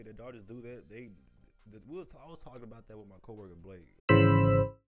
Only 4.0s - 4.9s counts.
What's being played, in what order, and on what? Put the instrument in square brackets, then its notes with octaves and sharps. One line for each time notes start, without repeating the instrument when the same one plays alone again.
[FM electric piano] G#1 C#3 E3 C5 B5 E6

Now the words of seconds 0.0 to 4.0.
The Dodgers do that. They, the, we was, I was talking about that with my coworker Blake.